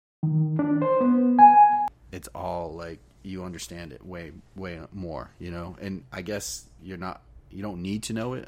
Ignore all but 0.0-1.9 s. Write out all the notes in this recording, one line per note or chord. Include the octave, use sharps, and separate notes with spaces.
D#3
D4
C5
B3
G#5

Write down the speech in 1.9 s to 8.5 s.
It's all like you understand it way way more, you know. And I guess you're not you don't need to know it.